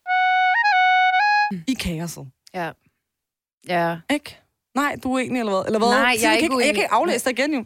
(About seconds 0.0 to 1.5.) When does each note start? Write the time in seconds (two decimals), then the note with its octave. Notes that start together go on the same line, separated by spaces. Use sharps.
0.08 F#5
0.55 A#5
0.64 G#5
0.73 F#5
1.12 F#5
1.20 G#5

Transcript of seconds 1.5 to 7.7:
i kaoset. Ja. Ja. Ikke? Nej, du er uenig, eller hvad? Eller hvad? Nej, Så jeg er kan ikke Jeg kan uenig. ikke aflæse dig igen, jo.